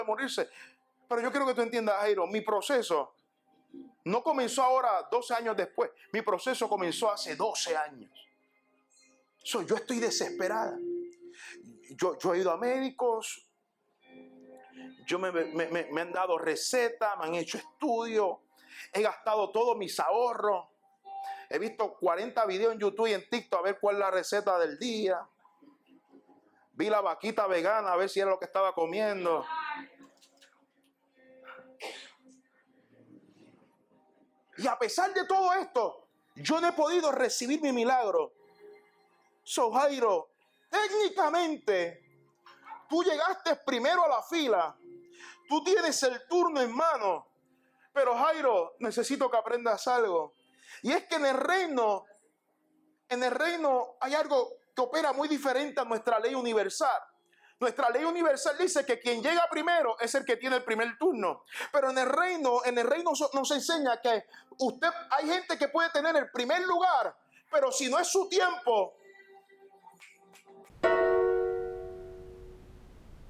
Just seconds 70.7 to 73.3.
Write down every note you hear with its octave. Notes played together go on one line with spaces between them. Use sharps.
F#4 A#4 E5